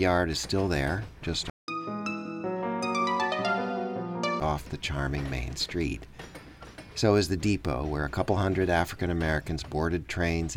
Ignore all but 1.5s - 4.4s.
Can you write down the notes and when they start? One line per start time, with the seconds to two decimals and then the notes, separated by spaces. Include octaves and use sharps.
1.68 E3 D#6
1.87 G#3
2.06 E3 E6
2.25 E3
2.44 F#3
2.63 A#3
2.82 F#3 D#6
2.95 D6
3.00 F#3
3.07 B5
3.20 F#4 A5
3.32 D#5
3.39 G3
3.45 F5
3.58 B3
3.77 F#4
3.96 F3
4.15 A#3
4.23 D5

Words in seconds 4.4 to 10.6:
off the charming main street. So is the depot, where a couple hundred African Americans boarded trains